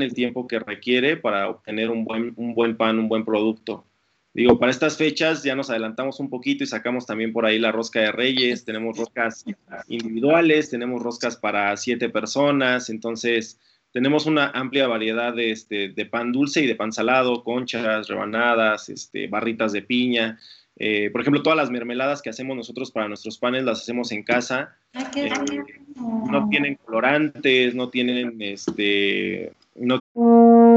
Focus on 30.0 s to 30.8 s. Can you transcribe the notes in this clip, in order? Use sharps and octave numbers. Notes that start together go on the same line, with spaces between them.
A#3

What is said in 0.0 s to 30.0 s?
el tiempo que requiere para obtener un buen, un buen pan, un buen producto. Digo, para estas fechas ya nos adelantamos un poquito y sacamos también por ahí la rosca de reyes, tenemos roscas individuales, tenemos roscas para siete personas, entonces tenemos una amplia variedad de, este, de pan dulce y de pan salado, conchas, rebanadas, este, barritas de piña. Eh, por ejemplo, todas las mermeladas que hacemos nosotros para nuestros panes las hacemos en casa. Eh, no tienen colorantes, no tienen, este, no